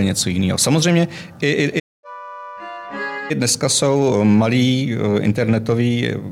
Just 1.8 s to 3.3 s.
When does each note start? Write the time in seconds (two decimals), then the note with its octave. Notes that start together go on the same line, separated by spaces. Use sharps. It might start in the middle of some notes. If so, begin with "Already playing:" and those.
2.05 B4 D5
2.58 F4
2.90 C#4 G#4